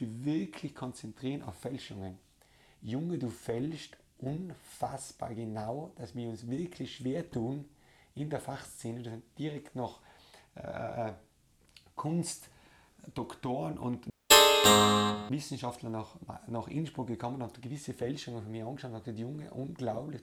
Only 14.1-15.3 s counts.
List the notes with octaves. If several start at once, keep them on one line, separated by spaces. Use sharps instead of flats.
D4 G#4 A4 D#5 G5 C6
G#2 C4 A#5 D6